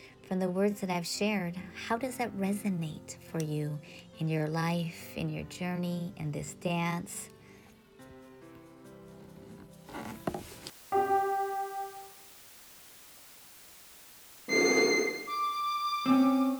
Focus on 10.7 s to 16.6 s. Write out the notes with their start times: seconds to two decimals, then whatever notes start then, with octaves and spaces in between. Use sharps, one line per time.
10.92 G4
14.51 C7
15.27 D6
16.06 C4 C#4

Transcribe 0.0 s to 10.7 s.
from the words that I've shared. How does that resonate for you in your life, in your journey, in this dance?